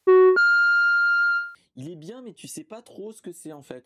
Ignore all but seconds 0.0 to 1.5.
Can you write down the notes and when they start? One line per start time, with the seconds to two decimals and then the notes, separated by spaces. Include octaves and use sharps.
0.07 F#4
0.36 F6